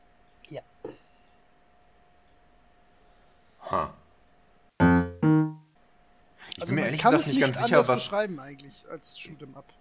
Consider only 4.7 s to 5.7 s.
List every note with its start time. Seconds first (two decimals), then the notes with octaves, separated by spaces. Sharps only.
4.80 F2
5.23 D#3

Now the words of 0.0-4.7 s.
Ja. Ha.